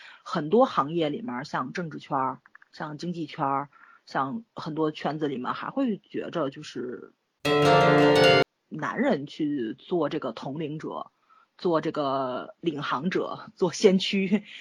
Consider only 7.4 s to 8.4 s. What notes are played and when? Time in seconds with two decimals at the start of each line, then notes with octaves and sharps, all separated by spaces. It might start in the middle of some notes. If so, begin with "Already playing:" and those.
7.45 D3 E5
7.62 F3 A#3 D4
7.81 D3
7.98 F3 A#3 D4
8.15 C3 F#5
8.24 F5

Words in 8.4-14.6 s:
男人去做这个统领者，做这个领航者，做先驱